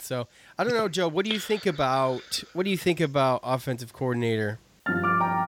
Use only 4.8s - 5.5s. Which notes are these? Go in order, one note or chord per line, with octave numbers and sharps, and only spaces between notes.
G2 F3 F6 A6
D6 F6
G5 A#5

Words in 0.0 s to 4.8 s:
So I don't know, Joe. What do you think about what do you think about offensive coordinator